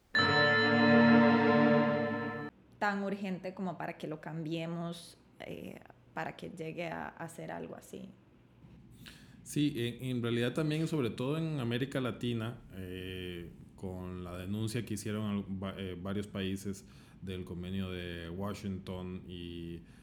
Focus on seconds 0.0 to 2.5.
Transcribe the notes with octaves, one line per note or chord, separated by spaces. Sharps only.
A2 D3 A#3 E6 A6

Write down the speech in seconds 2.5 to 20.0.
tan urgente como para que lo cambiemos, eh, para que llegue a, hacer algo así. Sí, en, realidad también, sobre todo en América Latina, eh, con la denuncia que hicieron eh, varios países del convenio de Washington y